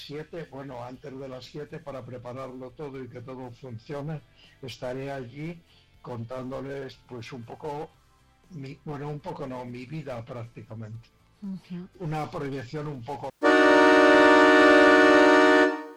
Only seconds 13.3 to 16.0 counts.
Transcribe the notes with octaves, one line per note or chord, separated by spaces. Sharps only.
D4 D#4 F#4 A#4 D5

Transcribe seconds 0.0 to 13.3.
7, bueno, antes de las 7 para prepararlo todo y que todo funcione, estaré allí contándoles pues un poco, mi, bueno, un poco no, mi vida prácticamente. Una proyección un poco